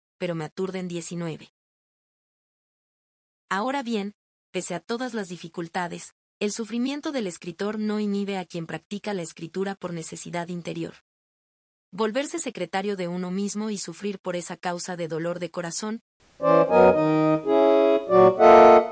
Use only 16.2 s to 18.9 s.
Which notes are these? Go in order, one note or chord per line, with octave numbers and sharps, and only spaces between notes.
E3 C#4 C5 D5
F#2 F#3 B3 A#4 D#5 G#5
D#3 D#4 D#5
C#4 E4 G#4
A#2 F#3 F#4 D5
A#3 F4 A4 D#5 E5 F#5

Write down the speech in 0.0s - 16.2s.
pero me aturden 19. Ahora bien, pese a todas las dificultades, el sufrimiento del escritor no inhibe a quien practica la escritura por necesidad interior. Volverse secretario de uno mismo y sufrir por esa causa de dolor de corazón,